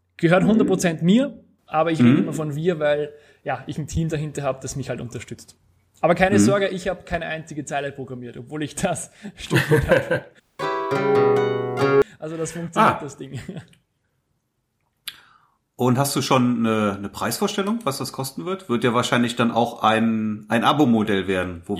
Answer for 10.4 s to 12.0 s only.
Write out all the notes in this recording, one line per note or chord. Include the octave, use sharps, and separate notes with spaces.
E4 G4 B4 C#5
C#3 G3
B2
F#5
C#3 G#4 F5